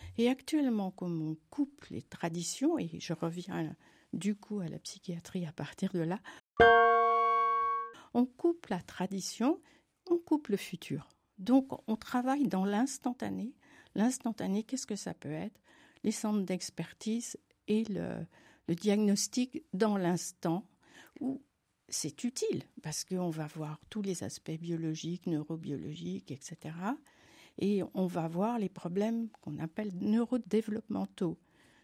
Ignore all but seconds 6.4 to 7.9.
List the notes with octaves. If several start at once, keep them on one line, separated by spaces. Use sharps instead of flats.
A#4 F5 C#6 G6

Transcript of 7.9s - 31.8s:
on coupe la tradition, on coupe le futur. Donc on travaille dans l'instantané. L'instantané, qu'est-ce que ça peut être? Les centres d'expertise et le, diagnostic dans l'instant où c'est utile parce qu'on va voir tous les aspects biologiques, neurobiologiques, etc. Et on va voir les problèmes qu'on appelle neurodéveloppementaux.